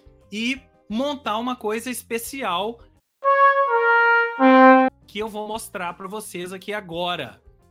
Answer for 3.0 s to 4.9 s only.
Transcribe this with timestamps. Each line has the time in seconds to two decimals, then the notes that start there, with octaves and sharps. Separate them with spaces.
3.24 C#5
3.70 A#4
4.40 C4